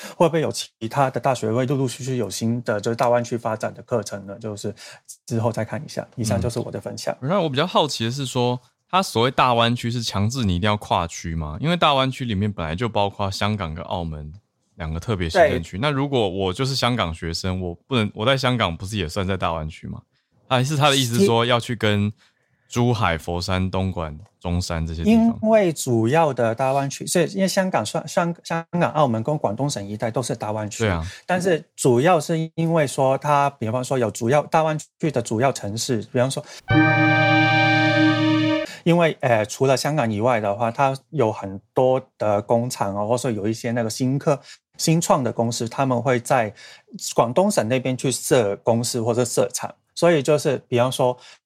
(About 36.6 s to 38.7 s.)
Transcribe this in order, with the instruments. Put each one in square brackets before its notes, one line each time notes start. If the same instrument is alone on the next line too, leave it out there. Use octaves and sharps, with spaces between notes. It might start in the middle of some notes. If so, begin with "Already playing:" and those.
[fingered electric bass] A#2 D3 D#3 [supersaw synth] D#4 D5 [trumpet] G5